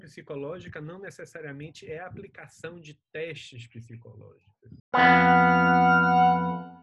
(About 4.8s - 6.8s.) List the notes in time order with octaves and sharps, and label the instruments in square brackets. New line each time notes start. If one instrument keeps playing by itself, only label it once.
[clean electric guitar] F2 B3 [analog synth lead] F#5 [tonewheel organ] F6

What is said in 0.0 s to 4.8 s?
psicológica não necessariamente é a aplicação de testes psicológicos.